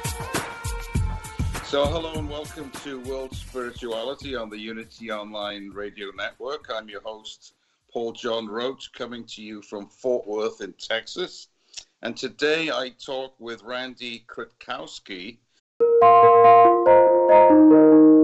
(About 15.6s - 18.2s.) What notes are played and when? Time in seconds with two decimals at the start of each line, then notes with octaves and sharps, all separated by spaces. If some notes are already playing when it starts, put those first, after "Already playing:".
15.80 A#4
16.01 F5 C6
16.23 A#4
16.44 F5 C6
16.65 F4
16.86 C5 D#5 A#5
17.07 F4
17.28 C5 D#5 A#5
17.50 D#4
17.70 A#4 D#5
17.92 D#4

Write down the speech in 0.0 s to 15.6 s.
So, hello and welcome to World Spirituality on the Unity Online Radio Network. I'm your host, Paul John Roach, coming to you from Fort Worth in Texas. And today I talk with Randy Kritkausky